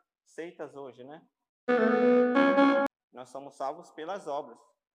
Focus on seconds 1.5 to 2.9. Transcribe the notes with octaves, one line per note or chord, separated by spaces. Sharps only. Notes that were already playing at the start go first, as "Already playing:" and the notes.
B3
A3
B3
C#4
C#4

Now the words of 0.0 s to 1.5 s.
seitas hoje, né?